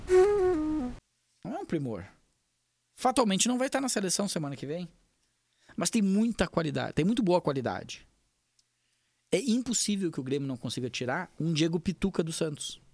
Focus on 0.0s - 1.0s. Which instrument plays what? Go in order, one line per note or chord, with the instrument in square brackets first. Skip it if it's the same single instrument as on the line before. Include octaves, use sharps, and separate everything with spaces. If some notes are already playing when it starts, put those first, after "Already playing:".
[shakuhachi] F#4
G#4
F#4
D#4
B3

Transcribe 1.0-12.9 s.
Não é um primor fatalmente não vai estar na seleção semana que vem. Mas tem muita qualidade, tem muito boa qualidade. É impossível que o Grêmio não consiga tirar um Diego Pituca do Santos.